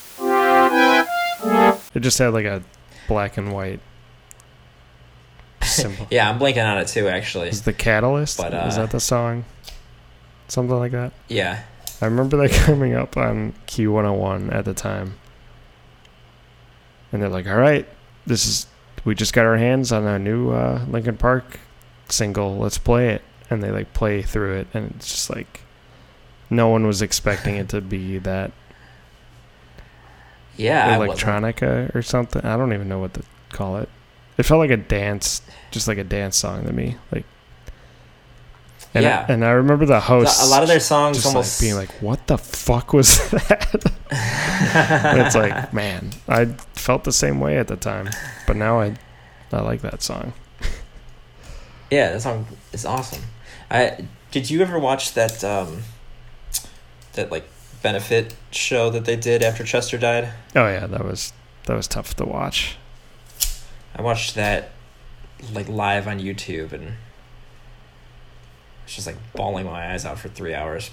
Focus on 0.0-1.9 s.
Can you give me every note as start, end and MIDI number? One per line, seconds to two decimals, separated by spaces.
0.20 0.67 60
0.20 0.67 65
0.20 0.67 67
0.69 1.00 60
0.69 1.00 64
0.69 1.00 71
0.69 1.00 79
0.69 1.00 80
1.06 1.33 77
1.41 1.69 55
1.41 1.69 57
1.41 1.69 58
1.41 1.69 68
1.41 1.69 69